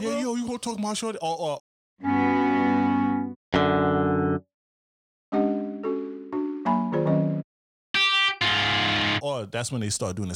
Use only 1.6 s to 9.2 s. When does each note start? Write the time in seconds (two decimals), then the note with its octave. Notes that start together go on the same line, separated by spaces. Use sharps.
2.03 G2 B3 C#4 F#4
3.54 F#2 D3
5.32 G#3 C#4 D4 G4 D#5 F#5
5.83 C#4 F#4 A4
6.33 D4 F#4
6.65 F#3 A#3 E5 G#5 A#5 B5
6.92 D#3 F4 G#4 C5 D5
7.06 D#3 F#3 C4 C#4 D#5
7.95 G4
8.42 G#2 F4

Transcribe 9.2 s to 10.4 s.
or that's when they start doing the